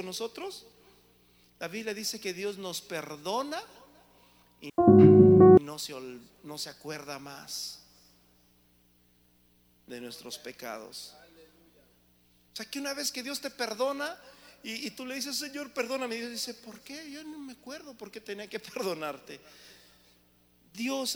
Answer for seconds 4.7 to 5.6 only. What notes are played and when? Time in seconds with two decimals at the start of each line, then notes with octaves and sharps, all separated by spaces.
4.78 F4
4.87 G#2 F#4
5.02 D#3
5.19 F#3
5.40 F#4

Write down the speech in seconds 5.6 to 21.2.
no se, no se acuerda más de nuestros pecados. O sea que una vez que Dios te perdona y, tú le dices, Señor, perdóname, y Dios dice, ¿por qué? Yo no me acuerdo por qué tenía que perdonarte. Dios,